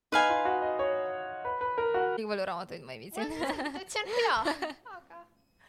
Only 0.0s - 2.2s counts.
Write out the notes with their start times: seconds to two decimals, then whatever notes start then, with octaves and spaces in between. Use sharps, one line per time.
0.12 D#4 B4 F5 G#5
0.29 F4
0.45 F#4
0.62 D#5
0.79 C#5
1.45 B4
1.61 B4
1.78 A#4
1.94 F#4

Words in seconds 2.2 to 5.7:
liiga palju raamatuid, ma ei et see on hea, aga